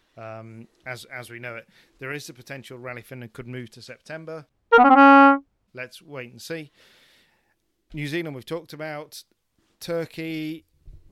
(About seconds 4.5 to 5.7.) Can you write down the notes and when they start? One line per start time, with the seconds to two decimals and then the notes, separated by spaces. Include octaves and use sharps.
4.73 A#4
4.78 B3
4.84 C#4
4.90 C4
4.95 C#4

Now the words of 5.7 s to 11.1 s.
Let's wait and see. New Zealand we've talked about. Turkey,